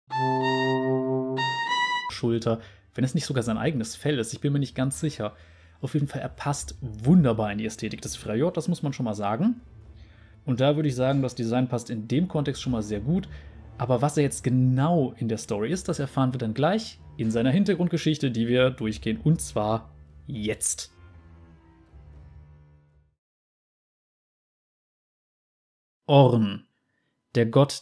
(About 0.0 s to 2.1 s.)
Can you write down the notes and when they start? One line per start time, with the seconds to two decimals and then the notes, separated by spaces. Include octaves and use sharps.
0.10 C3 A5
0.42 A#5
1.37 A#5
1.68 B5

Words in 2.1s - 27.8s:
Schulter. Wenn es nicht sogar sein eigenes Fell ist, ich bin mir nicht ganz sicher. Auf jeden Fall, er passt wunderbar in die Ästhetik des Freyord, das muss man schon mal sagen. Und da würde ich sagen, das Design passt in dem Kontext schon mal sehr gut. Aber was er jetzt genau in der Story ist, das erfahren wir dann gleich in seiner Hintergrundgeschichte, die wir durchgehen. Und zwar jetzt. Orn, der Gott